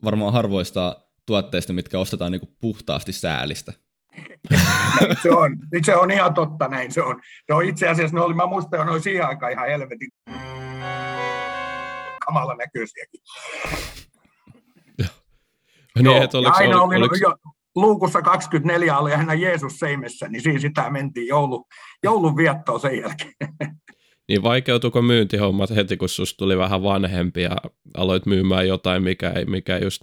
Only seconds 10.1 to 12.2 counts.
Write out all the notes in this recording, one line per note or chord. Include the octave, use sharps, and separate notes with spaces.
D#2 C3 G6
C#5 F#5
B4
C5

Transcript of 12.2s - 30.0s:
kamala näköisiäkin. niin, Joo, että oliko, aina oli, oliko, jo, luukussa 24 oli aina Jeesus seimessä, niin siinä sitä mentiin joulu, joulun viettoon sen jälkeen. Niin vaikeutuiko myyntihommat heti, kun susta tuli vähän vanhempi ja aloit myymään jotain, mikä ei, mikä ei just